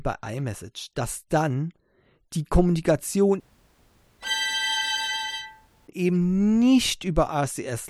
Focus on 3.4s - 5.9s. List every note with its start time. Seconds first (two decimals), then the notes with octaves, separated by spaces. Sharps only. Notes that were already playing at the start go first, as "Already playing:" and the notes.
4.24 A5 G6 B6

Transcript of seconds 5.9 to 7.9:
eben nicht über RCS